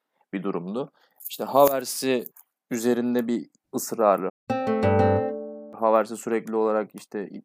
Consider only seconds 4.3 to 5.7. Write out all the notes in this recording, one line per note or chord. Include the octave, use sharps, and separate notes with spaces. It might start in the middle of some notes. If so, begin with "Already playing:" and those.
C4
A3
G2
C4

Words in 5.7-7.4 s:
Havertz'i sürekli olarak işte